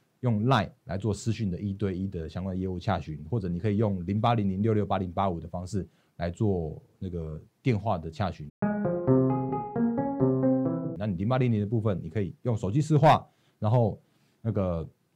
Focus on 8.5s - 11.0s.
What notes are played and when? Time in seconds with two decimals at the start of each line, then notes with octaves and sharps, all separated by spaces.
8.62 G#3
8.85 F3
9.07 C3
9.30 G#4
9.52 G#4
9.76 A#3
9.98 C#4
10.20 C3
10.43 C4
10.65 E3